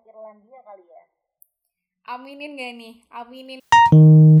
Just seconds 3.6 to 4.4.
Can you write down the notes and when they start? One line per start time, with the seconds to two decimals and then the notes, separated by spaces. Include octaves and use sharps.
3.72 A#5
3.92 D#3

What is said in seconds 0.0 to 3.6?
Irlandia kali ya. Aminin gak nih? Aminin